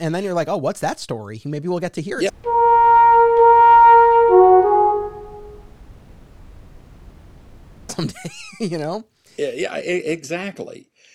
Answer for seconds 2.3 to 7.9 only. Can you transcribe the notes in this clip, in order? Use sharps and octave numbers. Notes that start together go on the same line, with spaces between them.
A#4
A#4
F#4
G#4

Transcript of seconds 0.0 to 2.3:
And then you're like, oh, what's that story? Maybe we'll get to hear it Yeah.